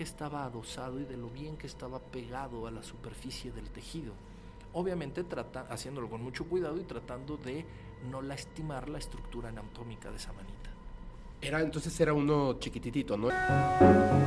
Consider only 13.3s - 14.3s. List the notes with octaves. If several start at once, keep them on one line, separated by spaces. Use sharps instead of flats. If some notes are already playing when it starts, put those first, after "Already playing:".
Already playing: F#4
C#3
G#3 C#4 F#4
C#3